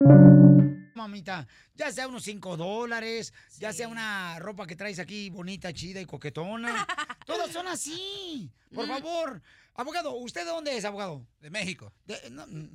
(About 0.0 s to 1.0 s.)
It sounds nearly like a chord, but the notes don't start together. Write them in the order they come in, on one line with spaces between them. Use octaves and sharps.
C#4 C#3 D4 F#3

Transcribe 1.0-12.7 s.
mamita. Ya sea unos 5 dólares, ya sea una ropa que traes aquí bonita, chida y coquetona. Todos son así. Por favor. Abogado, ¿usted de dónde es, abogado? De México. De- no, No.